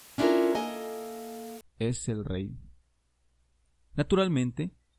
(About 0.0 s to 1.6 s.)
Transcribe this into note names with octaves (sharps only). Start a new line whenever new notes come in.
C#4 D4 E4 F4 A4 A#4
A#3 A4 D#5 G#5